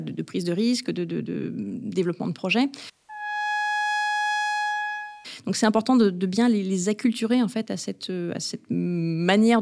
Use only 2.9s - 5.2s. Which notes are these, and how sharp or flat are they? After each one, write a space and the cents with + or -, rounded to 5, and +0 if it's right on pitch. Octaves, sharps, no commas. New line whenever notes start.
G#5 +15